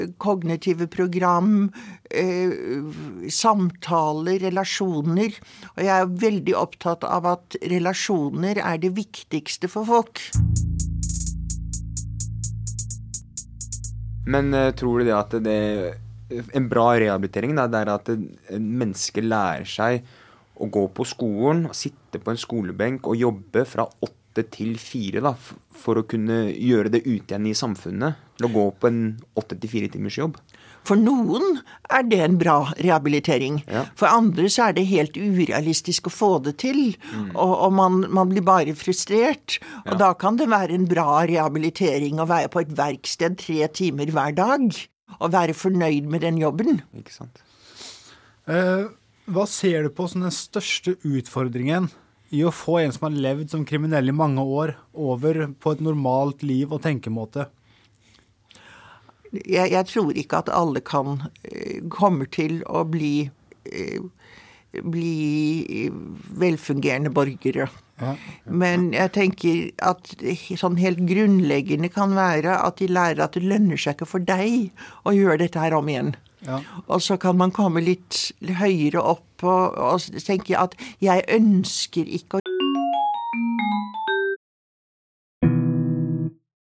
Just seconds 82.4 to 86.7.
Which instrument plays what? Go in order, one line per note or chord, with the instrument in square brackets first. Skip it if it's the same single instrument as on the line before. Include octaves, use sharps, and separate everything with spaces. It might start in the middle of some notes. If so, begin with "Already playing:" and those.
[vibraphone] F#4
C#4
F5
G#5
A#5
A#3
G#3
B5
A5
G4
[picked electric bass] B2 D#3 E3 B3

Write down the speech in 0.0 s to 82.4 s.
kognitive program, eh, samtaler, relasjoner. Og jeg er veldig opptatt av at relasjoner er det viktigste for folk. Men uh, tror du det at det En bra rehabilitering da, det er at mennesker lærer seg å gå på skolen, sitte på en skolebenk og jobbe fra åtte åtte til fire da, for å kunne gjøre det ute igjen i samfunnet? Til å gå på en åtte til fire timers jobb? For noen er det en bra rehabilitering. Ja. For andre så er det helt urealistisk å få det til. Mm. Og, og man, man, blir bare frustrert. Og ja. da kan det være en bra rehabilitering å være på et verksted tre timer hver dag. Og være fornøyd med den jobben. Ikke sant. Eh, hva ser du på som den største utfordringen i å få en som har levd som kriminell i mange år, over på et normalt liv og tenkemåte? jeg, jeg tror ikke at alle kan eh, kommer til å bli eh, bli velfungerende borgere. Men jeg tenker at sånn helt grunnleggende kan være at de lærer at det lønner seg ikke for deg å gjøre dette her om igjen. Ja. Og så kan man komme litt høyere opp og, og tenke at jeg ønsker ikke